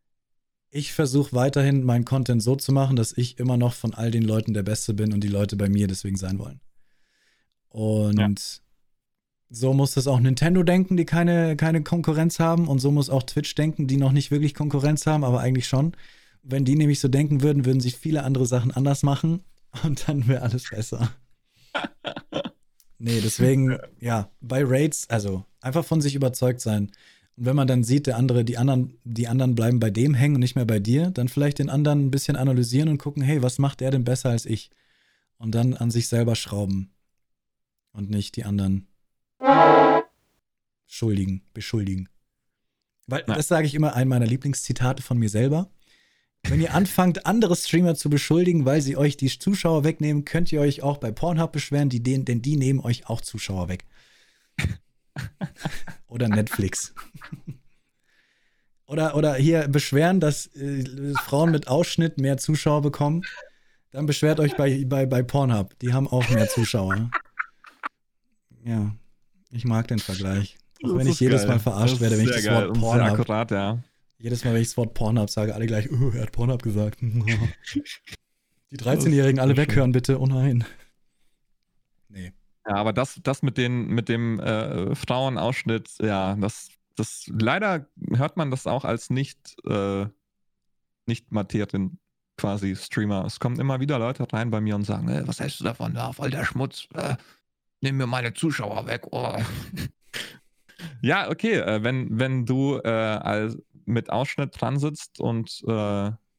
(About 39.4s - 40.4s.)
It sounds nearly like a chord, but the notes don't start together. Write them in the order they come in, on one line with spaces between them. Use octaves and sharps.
C4 C#4 D#3 E4 D3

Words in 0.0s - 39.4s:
Ich versuche weiterhin meinen Content so zu machen, dass ich immer noch von all den Leuten der Beste bin und die Leute bei mir deswegen sein wollen. Und ja. So muss das auch Nintendo denken, die keine, keine Konkurrenz haben. Und so muss auch Twitch denken, die noch nicht wirklich Konkurrenz haben, aber eigentlich schon. Wenn die nämlich so denken würden, würden sie viele andere Sachen anders machen und dann wäre alles besser. nee, deswegen, ja, bei Raids, also einfach von sich überzeugt sein. Und wenn man dann sieht, der andere, die anderen, die anderen bleiben bei dem hängen und nicht mehr bei dir, dann vielleicht den anderen ein bisschen analysieren und gucken, hey, was macht der denn besser als ich? Und dann an sich selber schrauben. Und nicht die anderen